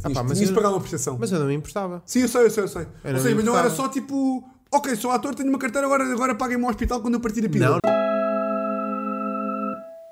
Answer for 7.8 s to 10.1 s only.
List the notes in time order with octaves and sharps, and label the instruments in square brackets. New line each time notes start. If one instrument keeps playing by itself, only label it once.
[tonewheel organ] G#3 C4 E6 [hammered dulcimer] E5 G#5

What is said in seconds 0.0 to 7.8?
Tinhas, pá, mas tinhas de eu- pagar uma prestação. Mas eu não me importava. Sim, eu sei, eu sei, eu sei. Eu Ou não seja, mas não era só tipo, ok, sou ator, tenho uma carteira, agora, agora paguem-me ao hospital quando eu partir a pila.